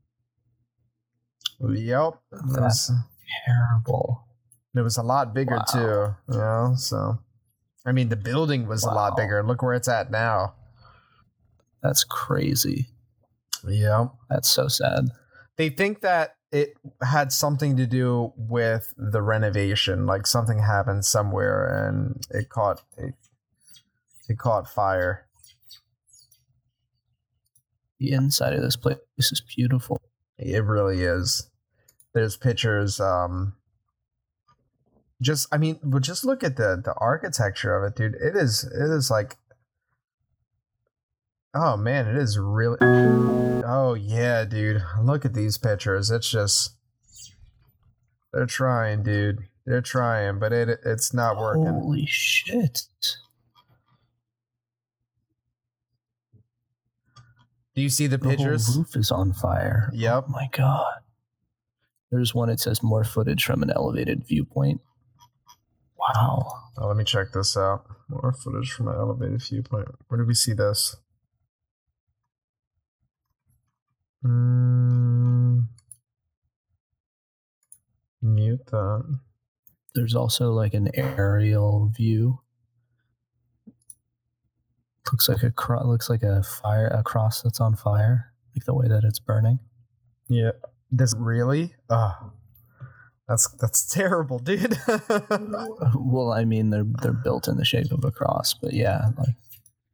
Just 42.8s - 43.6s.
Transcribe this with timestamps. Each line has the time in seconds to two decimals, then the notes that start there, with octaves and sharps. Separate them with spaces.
42.81 B2 G#6
43.05 A3
43.28 B2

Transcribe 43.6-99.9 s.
Oh yeah, dude. Look at these pictures. It's just they're trying, dude. They're trying, but it it's not working. Holy shit. Do you see the The pictures? whole roof is on fire. Yep. Oh my god. There's one it says more footage from an elevated viewpoint. Wow. Oh, let me check this out. More footage from an elevated viewpoint. Where did we see this? Mm, get that. There's also like an aerial view. Looks like a cro- looks like a fire a cross that's on fire, like the way that it's burning. Yeah. Does it really? Ah. That's that's terrible, dude. well, I mean they're they're built in the shape of a cross, but yeah, like